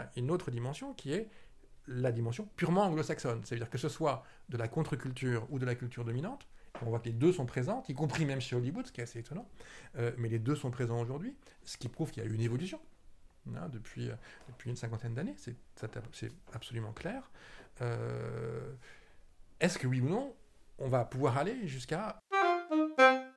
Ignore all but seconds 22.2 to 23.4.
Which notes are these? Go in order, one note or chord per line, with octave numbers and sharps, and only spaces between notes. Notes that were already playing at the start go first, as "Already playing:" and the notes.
G4
F4
D#4
C4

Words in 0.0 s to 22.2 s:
a une autre dimension qui est la dimension purement anglo-saxonne. C'est-à-dire que ce soit de la contre-culture ou de la culture dominante, on voit que les deux sont présentes, y compris même chez Hollywood, ce qui est assez étonnant, euh, mais les deux sont présents aujourd'hui, ce qui prouve qu'il y a eu une évolution hein, depuis, euh, depuis une cinquantaine d'années, c'est absolument clair. Euh, Est-ce que oui ou non, on va pouvoir aller jusqu'à